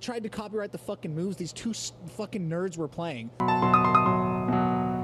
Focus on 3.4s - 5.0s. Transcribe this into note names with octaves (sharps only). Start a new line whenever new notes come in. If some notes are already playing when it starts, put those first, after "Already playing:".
Already playing: B2 F#3 B5 C6
A5
B2 F#3 C6
D#6
C6
D#6
B2 F#3 C6
B2 F#3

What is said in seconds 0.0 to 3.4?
tried to copyright the fucking moves these two fucking nerds were playing